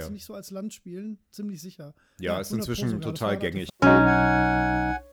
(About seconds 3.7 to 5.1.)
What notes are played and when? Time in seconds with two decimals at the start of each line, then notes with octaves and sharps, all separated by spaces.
3.82 B1 F#3 G#3 C#4 D#4 F#4
4.05 F#5 G#5